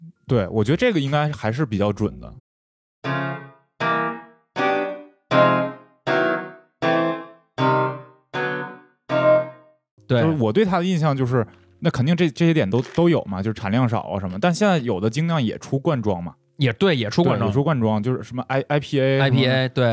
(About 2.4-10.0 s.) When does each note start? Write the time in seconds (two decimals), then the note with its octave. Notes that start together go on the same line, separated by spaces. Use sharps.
3.04 C#3 F3 A3
3.80 E3 G3 A#3
4.56 F#3 B3 D4 G4
5.31 C3 F3 G#3 C4 D#4
6.07 D#3 F#3 B3 E4
6.82 E3 A3 C4
7.58 C3 D#3 G3
8.34 D3 F#3 B3
9.09 C3 F3 A#3 D#4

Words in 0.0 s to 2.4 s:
对我觉得这个应该还是比较准的。